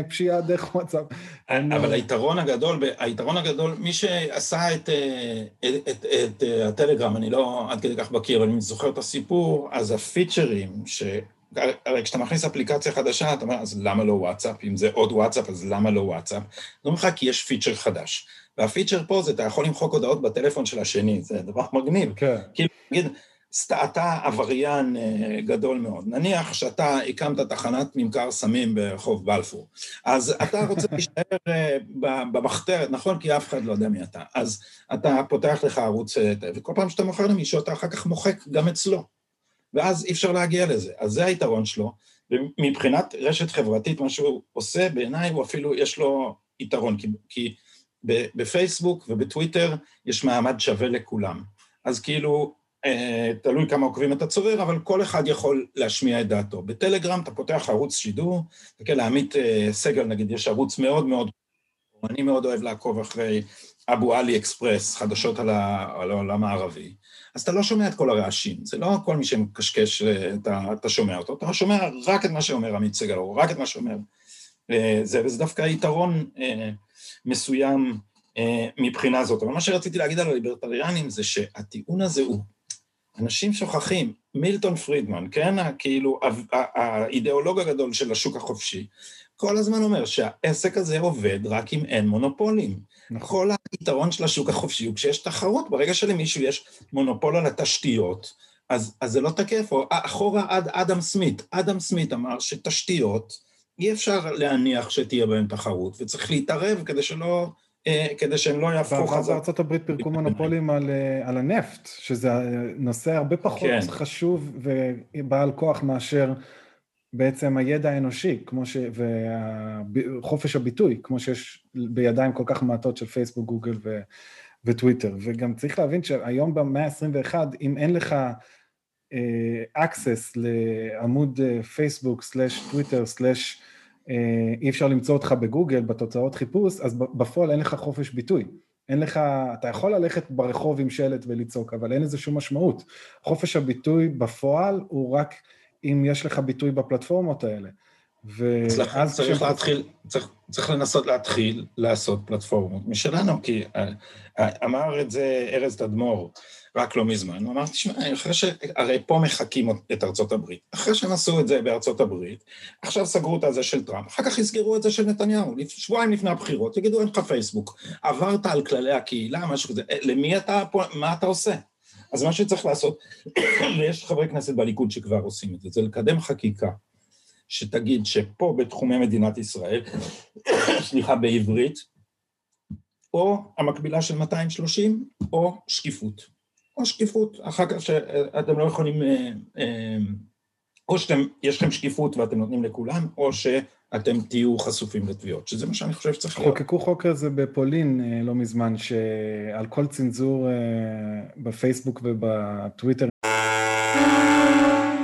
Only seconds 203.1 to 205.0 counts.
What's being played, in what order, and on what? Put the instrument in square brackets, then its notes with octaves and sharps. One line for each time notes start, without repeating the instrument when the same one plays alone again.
[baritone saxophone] A2
[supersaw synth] C#4 D4